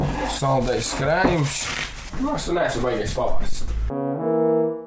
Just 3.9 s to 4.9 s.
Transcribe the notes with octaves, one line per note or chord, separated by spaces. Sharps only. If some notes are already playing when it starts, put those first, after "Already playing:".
Already playing: C#3 B3
E3 A#3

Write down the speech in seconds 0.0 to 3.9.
saldējs krējums. Nu, es neesmu baigais pavārs.